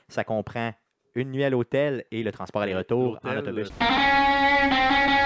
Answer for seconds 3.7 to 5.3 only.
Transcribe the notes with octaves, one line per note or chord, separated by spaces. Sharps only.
A#3
C4
C#4
C4
C#4
C#4